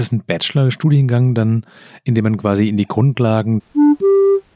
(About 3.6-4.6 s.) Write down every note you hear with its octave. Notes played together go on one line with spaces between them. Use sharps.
D4
G4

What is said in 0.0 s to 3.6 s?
es ein Bachelor-Studiengang dann, in dem man quasi in die Grundlagen